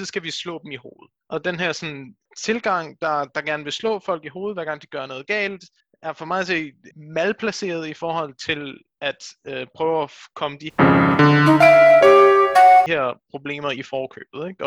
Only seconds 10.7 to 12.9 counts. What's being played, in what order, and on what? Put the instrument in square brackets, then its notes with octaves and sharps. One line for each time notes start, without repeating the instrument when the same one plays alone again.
[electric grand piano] G#1 F2 C#3
D3
[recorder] D#4
[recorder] E5 [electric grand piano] F5 D7
[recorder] G4 [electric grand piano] C#5
[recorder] F#5